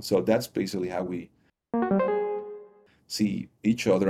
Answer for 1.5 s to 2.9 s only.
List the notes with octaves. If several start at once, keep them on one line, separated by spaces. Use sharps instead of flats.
A#3
F#4
G3
C5
G#4